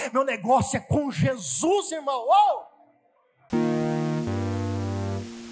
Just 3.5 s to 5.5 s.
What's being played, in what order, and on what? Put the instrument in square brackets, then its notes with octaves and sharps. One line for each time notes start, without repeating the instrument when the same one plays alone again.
[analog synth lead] D#3 [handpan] A#3 F4
[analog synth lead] G2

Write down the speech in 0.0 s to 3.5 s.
Meu negócio é com Jesus, irmão. Oh!